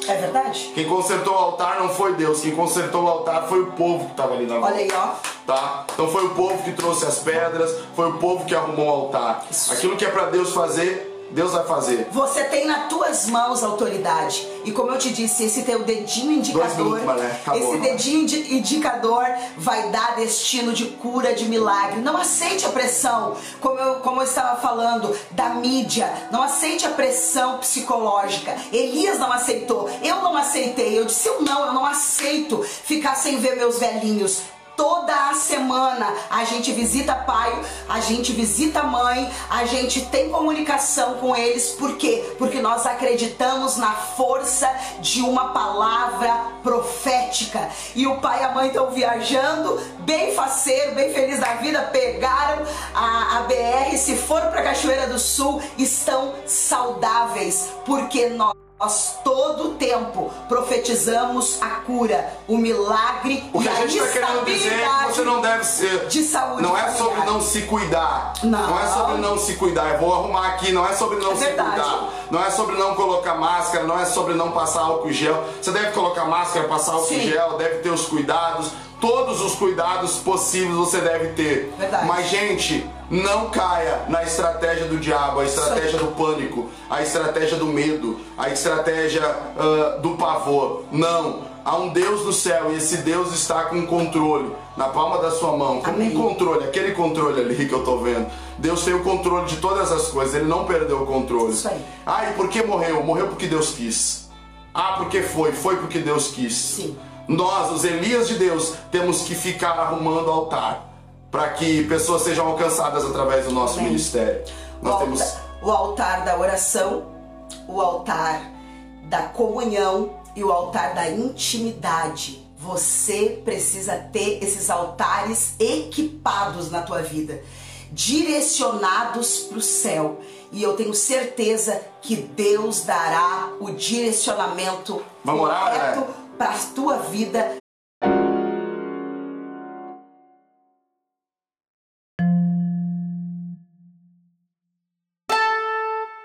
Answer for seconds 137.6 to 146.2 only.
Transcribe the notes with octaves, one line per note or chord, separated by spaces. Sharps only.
F3 G#3 C#4 F#4 A#4 D5
F3
A4 A5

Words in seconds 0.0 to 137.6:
É verdade? Quem consertou o altar não foi Deus. Quem consertou o altar foi o povo que estava ali na volta. Olha aí, ó. Tá? Então foi o povo que trouxe as pedras, foi o povo que arrumou o altar. Isso. Aquilo que é para Deus fazer, Deus vai fazer. Você tem nas tuas mãos autoridade. E como eu te disse, esse teu dedinho indicador, minutos, esse dedinho indicador vai dar destino de cura, de milagre. Não aceite a pressão, como eu, como eu estava falando, da mídia. Não aceite a pressão psicológica. Elias não aceitou. Eu não aceitei. Eu disse, eu não, eu não aceito ficar sem ver meus velhinhos toda a semana a gente visita pai, a gente visita mãe, a gente tem comunicação com eles, por quê? Porque nós acreditamos na força de uma palavra profética. E o pai e a mãe estão viajando, bem faceiro, bem feliz da vida, pegaram a, a BR, se foram para Cachoeira do Sul, estão saudáveis, porque nós nós todo o tempo profetizamos a cura, o milagre o que e a, a gente está querendo dizer é que você não deve ser de saúde. Não é sobre não se cuidar. Não. não é sobre não se cuidar. Eu vou arrumar aqui. Não é sobre não é se cuidar. Não é sobre não colocar máscara. Não é sobre não passar álcool gel. Você deve colocar máscara, passar álcool Sim. gel. Deve ter os cuidados. Todos os cuidados possíveis você deve ter. Verdade. Mas gente não caia na estratégia do diabo, a estratégia do pânico, a estratégia do medo, a estratégia uh, do pavor. Não. Há um Deus no céu e esse Deus está com controle na palma da sua mão. Como um controle, aquele controle ali que eu tô vendo. Deus tem o controle de todas as coisas, ele não perdeu o controle. Isso aí. Ah, e por que morreu? Morreu porque Deus quis. Ah, porque foi? Foi porque Deus quis. Sim. Nós, os Elias de Deus, temos que ficar arrumando altar para que pessoas sejam alcançadas através do nosso Amém. ministério. Nós o temos o altar da oração, o altar da comunhão e o altar da intimidade. Você precisa ter esses altares equipados na tua vida, direcionados para o céu. E eu tenho certeza que Deus dará o direcionamento Vamos correto para a tua vida